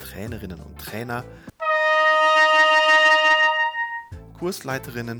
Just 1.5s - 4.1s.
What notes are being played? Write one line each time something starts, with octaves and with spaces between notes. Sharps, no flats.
D#5 A#5